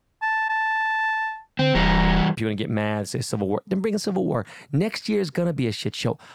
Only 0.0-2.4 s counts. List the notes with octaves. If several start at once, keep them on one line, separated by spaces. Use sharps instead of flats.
A5
A5
D3 C4
D#1 E3 G3 A#5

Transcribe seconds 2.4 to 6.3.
People going to get mad, say civil war. Then bring a civil war. Next year is going to be a shit show.